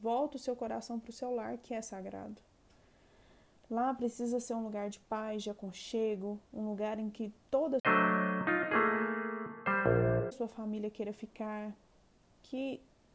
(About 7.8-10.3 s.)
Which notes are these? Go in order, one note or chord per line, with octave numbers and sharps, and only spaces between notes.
F#3 A3 D4 C5 D#5
D#4 F4
A3 A#3 G#4
G3 C5
A#1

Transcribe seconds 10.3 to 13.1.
sua família queira ficar, que